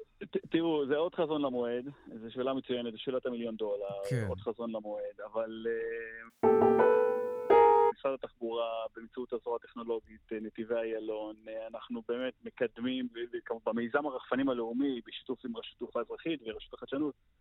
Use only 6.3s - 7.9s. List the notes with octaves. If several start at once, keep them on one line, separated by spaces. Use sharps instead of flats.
G4 A4
G4 A4
A4 B4
G#4 A#4